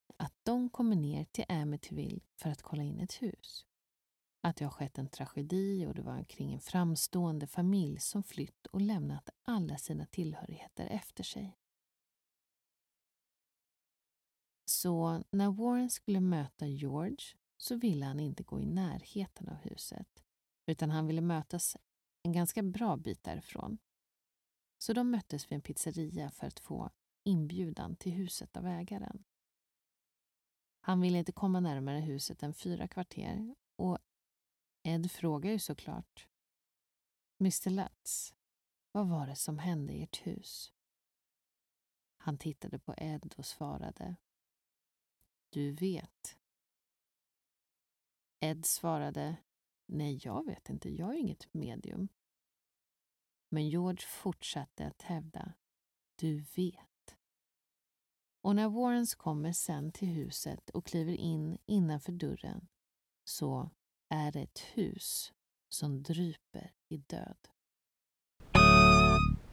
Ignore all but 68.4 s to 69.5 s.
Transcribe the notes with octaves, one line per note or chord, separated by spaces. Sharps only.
D1 F#3 A3 D#6